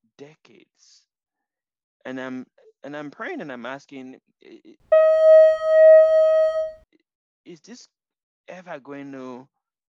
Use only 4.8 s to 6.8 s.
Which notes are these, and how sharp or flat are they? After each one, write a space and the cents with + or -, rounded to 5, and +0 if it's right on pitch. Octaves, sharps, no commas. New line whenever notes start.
D#5 +30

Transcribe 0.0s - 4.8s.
decades. And I'm and I'm praying and I'm asking,